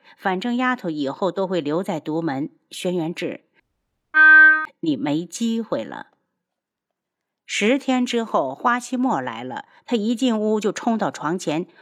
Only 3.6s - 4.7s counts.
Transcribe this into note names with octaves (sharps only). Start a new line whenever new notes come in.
D#4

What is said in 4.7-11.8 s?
你没机会了。十天之后，花期末来了，他一进屋就冲到床前，